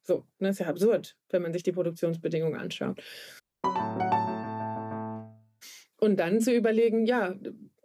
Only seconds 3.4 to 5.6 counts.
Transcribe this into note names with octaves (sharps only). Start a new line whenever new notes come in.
F#3 B5
A2 A5
F#3 F#5
A2 A5
A2
A2
A2
A2
A2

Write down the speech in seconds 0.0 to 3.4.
So, das ne, ist ja absurd, wenn man sich die Produktionsbedingungen anschaut.